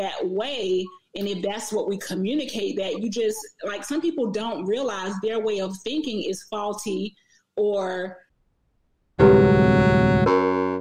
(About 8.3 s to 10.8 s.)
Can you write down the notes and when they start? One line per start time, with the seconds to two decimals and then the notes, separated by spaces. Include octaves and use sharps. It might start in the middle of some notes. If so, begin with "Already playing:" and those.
9.19 D1 C2 F#3 G#3 E4 G4 B4
10.26 F#2 A#4